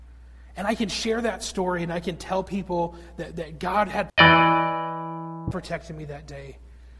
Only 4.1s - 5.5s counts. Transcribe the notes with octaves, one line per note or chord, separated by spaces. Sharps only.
E3 D5 D#5